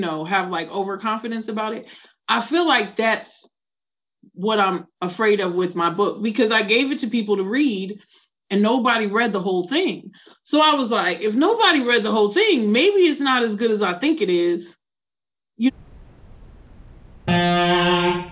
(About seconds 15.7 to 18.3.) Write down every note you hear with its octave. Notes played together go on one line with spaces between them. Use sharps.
F3